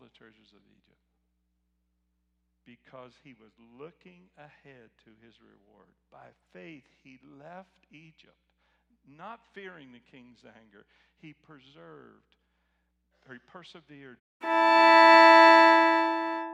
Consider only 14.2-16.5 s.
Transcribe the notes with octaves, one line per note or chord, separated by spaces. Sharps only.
E4 A5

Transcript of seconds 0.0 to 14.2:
the treasures of Egypt because he was looking ahead to his reward. By faith, he left Egypt, not fearing the king's anger. He preserved, he persevered